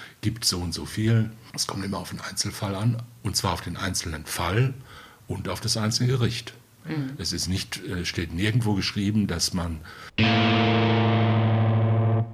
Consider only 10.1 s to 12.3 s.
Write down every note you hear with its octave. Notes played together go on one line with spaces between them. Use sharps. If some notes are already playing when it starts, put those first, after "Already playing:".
A2 A#3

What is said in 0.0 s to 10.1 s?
gibt so und so viel. Es kommt immer auf den Einzelfall an, und zwar auf den einzelnen Fall und auf das einzelne Gericht. Mhm. Es ist nicht, äh, steht nirgendwo geschrieben, dass man